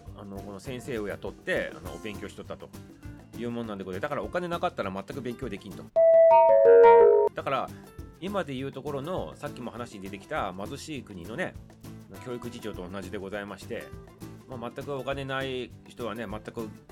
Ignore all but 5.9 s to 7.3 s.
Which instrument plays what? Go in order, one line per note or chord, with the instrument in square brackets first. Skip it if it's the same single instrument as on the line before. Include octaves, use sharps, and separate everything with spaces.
[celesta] E5
E5
A#5
C#5
A#4
A#5
G#4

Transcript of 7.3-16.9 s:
だから、今でいうところのさっきも話に出てきた貧しい国のね教育事情と同じでございまして、まあ、全くお金ない人はね全く